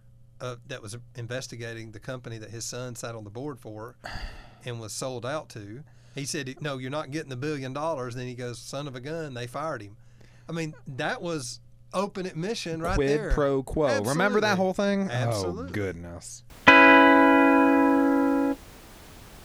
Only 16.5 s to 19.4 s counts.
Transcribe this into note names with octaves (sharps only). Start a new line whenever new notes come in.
C#4 E4 B4